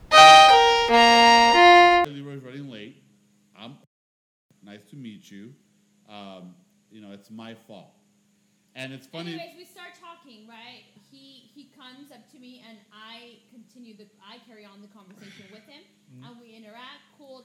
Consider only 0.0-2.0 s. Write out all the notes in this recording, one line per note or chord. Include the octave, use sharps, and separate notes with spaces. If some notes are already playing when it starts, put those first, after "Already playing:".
D#5 G5
A#4
A#3 A#5
F4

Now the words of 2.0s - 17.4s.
Leroy's running late. I'm nice to meet you. Um, you know, it's my fault. And it's funny. Anyways, we start talking, right? He he comes up to me and I continue the I carry on the conversation with him Mm-hmm. and we interact. Cool,